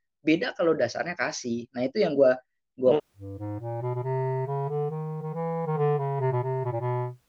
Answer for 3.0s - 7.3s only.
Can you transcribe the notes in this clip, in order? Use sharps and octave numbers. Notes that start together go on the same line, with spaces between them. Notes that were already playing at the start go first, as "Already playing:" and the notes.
G2
G#2
A#2
B2
B2
C3
C#3
D3
D#3
D#3
E3
D#3
D3
C#3
C3
B2
C3
B2
A#2
B2